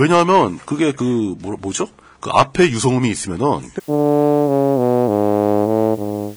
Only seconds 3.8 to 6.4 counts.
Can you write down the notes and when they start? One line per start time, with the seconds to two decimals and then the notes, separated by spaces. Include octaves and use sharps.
3.89 D3
4.48 C#3
4.78 B2
5.08 G#2
5.67 A2
5.97 G#2